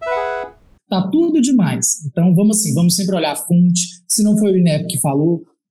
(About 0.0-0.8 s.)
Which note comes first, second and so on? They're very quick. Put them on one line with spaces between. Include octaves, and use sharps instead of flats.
E5 B4 F#5 G#4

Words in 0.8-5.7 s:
tá tudo demais. Então, vamos assim, vamos sempre olhar a fonte. Se não foi o INEP que falou,